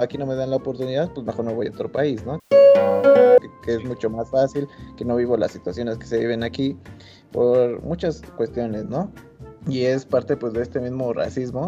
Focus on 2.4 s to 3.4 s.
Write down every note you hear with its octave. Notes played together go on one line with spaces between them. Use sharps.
C#5
G2
C#4
B3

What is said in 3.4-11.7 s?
Que, que es mucho más fácil, que no vivo las situaciones que se viven aquí, por muchas cuestiones, ¿no? Y es parte pues de este mismo racismo.